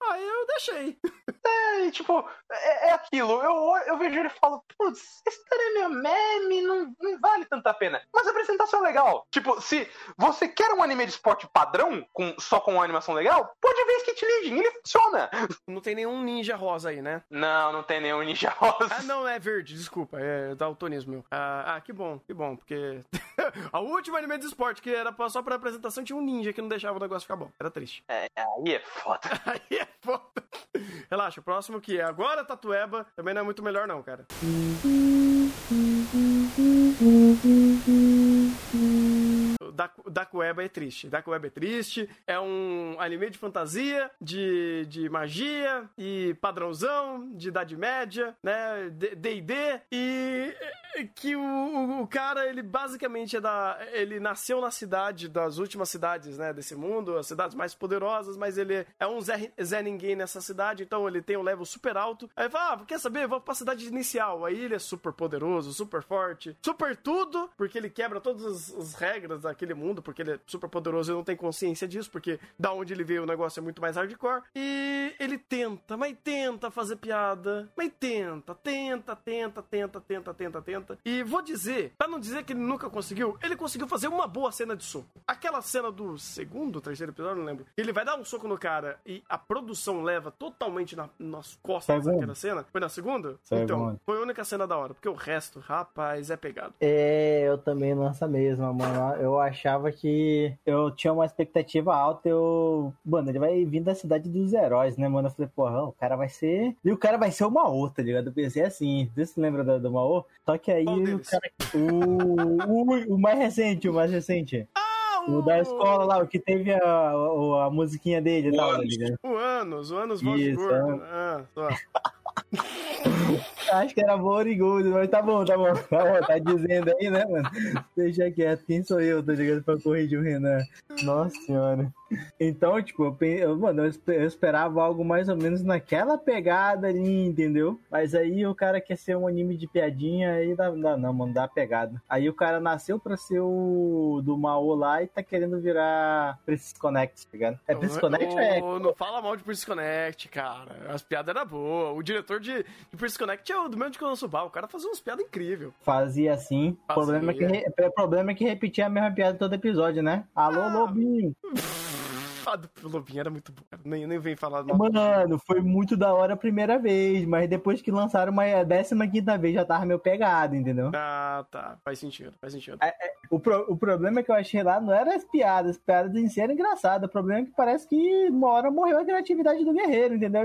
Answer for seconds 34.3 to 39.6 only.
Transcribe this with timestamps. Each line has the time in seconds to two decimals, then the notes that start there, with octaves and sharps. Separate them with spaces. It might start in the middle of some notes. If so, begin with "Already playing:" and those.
34.42 E3
34.84 C#4
35.71 A#3
36.14 B3
36.58 C#4
37.00 A#3
37.44 B3
37.88 B3
38.74 A#3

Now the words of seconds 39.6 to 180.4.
O Daku- Dakueba é triste. Dakueba é triste. É um anime de fantasia, de, de magia e padrãozão, de idade média, né? DD. E e que o, o, o cara, ele basicamente é da. Ele nasceu na cidade das últimas cidades, né? Desse mundo, as cidades mais poderosas, mas ele é um Zé, Zé Ninguém nessa cidade, então ele tem um level super alto. Aí fala, ah, quer saber? Vou pra cidade inicial. Aí ele é super poderoso, super forte, super tudo, porque ele quebra todas as, as regras daquele mundo, porque ele é super poderoso e não tem consciência disso, porque da onde ele veio o negócio é muito mais hardcore. E ele tenta, mas tenta fazer piada, mas tenta, tenta, tenta, tenta, tenta, tenta, tenta. E vou dizer, pra não dizer que ele nunca conseguiu, ele conseguiu fazer uma boa cena de soco. Aquela cena do segundo, terceiro episódio, não lembro. Ele vai dar um soco no cara e a produção leva totalmente na, nas costas Segundo. daquela cena. Foi na segunda? Segundo. Então, foi a única cena da hora, porque o resto, rapaz, é pegado. É, eu também lança mesmo, mano. Eu achava que eu tinha uma expectativa alta. Eu. Mano, ele vai vir da cidade dos heróis, né, mano? Eu falei, porra, o cara vai ser. E o cara vai ser o Maô, tá ligado? Eu pensei assim. Você se lembra do, do Maô? Só que aí o cara. O, o, o mais recente, o mais recente. Ah, O da escola lá, o que teve a, a, a musiquinha dele e tal, tá Anos. O Anos, o Anos voz Isso, gordo. Ah, só. Acho que era Borigudo, mas tá bom, tá bom. Tá bom, tá dizendo aí, né, mano? Deixa quieto, quem sou eu, tá ligado? Pra corrigir o Renan. Nossa senhora. Então, tipo, eu, mano, eu espe- eu esperava algo mais ou menos naquela pegada ali, entendeu? Mas aí o cara quer ser um anime de piadinha, aí dá, dá não, mano, dá pegada. Aí o cara nasceu pra ser o do Mao lá e tá querendo virar Princess Connect, tá ligado? É Princess Connect é? Não fala mal de Princess Connect, cara. As piadas eram boas. O diretor de, de Princess Connect é o do mesmo de Konosuba. O cara fazia umas piadas incríveis. Fazia assim. O Fazia. problema, é que, problema é que repetia a mesma piada todo episódio, né? Alô, Ah. Lobinho. A do Lobinho era muito cara. Nem, nem vem falar mal. Mano, foi muito da hora a primeira vez, mas depois que lançaram uma a décima quinta vez já tava meio pegado, entendeu? Ah, tá. Faz sentido, faz sentido. O, pro- o problema que eu achei lá não era as piadas, as piadas em si eram engraçadas. O problema é que parece que uma hora morreu a criatividade do guerreiro, entendeu?